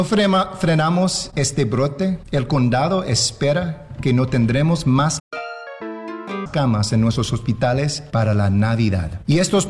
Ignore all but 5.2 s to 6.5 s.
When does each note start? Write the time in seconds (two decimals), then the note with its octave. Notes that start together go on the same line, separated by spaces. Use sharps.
5.33 A#4 D#5 F5 A5 F6
5.67 C#5
5.81 A3 E4
6.08 F4
6.27 G3 B3 G4 G#4